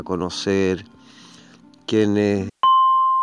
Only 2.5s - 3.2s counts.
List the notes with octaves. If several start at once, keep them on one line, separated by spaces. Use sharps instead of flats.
C6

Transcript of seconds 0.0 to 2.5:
conocer quiénes